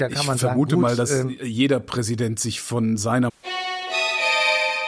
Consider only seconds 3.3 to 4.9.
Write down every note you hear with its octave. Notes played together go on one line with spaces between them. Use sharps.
F#4
E5 A5 D#6
C5 D#5 A5 D7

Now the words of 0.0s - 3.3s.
Da kann ich man sagen, vermute gut, mal, dass ähm, jeder Präsident sich von seiner